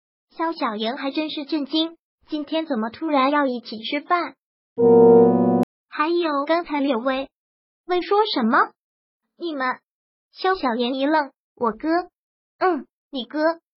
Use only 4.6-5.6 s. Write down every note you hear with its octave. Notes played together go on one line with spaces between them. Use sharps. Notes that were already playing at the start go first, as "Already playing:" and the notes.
A#2 F#3 B3 A#4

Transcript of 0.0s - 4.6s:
萧小妍还真是震惊，今天怎么突然要一起吃饭？